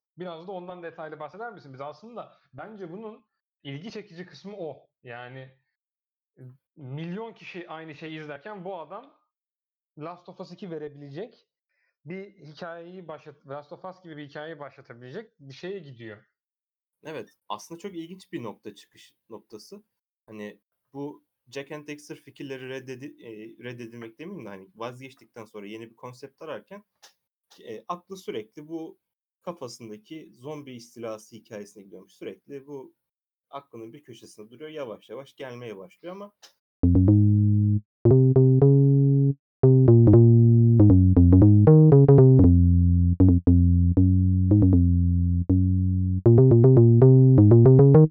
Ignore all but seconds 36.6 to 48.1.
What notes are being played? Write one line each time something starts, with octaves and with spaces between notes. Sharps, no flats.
F2
F#2
G#2
A#2
C3
C3
C#3
C3
A#2
G#2
A#2
G#2
F#2
F2
F#2
G#2
D#3
C#3
C#3
C3
F#2
F2
F#2
F2
F2
F#2
G#2
F#2
F2
F#2
A#2
C3
A#2
C3
A#2
C3
G#2
A#2
C3
C#3
D#3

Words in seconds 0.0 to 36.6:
Biraz da ondan detaylı bahseder misin bize? Aslında bence bunun ilgi çekici kısmı o. Yani milyon kişi aynı şeyi izlerken bu adam Last of Us 2 verebilecek bir hikayeyi başlat, Last of Us gibi bir hikayeyi başlatabilecek bir şeye gidiyor. Evet. Aslında çok ilginç bir nokta çıkış noktası. Hani bu Jack and Dexter fikirleri reddedi, e, reddedilmek demeyeyim de hani vazgeçtikten sonra yeni bir konsept ararken e, aklı sürekli bu kafasındaki zombi istilası hikayesine gidiyormuş. Sürekli bu aklının bir köşesinde duruyor. Yavaş yavaş gelmeye başlıyor ama